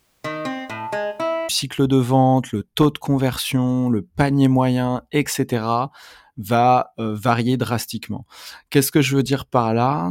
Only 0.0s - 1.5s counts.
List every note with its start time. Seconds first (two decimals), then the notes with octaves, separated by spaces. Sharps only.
0.24 D#3
0.45 C4
0.69 A2
0.92 G#3
1.20 E4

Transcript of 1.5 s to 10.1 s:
cycle de vente, le taux de conversion, le panier moyen, etc va euh, varier drastiquement. Qu'est-ce que je veux dire par là?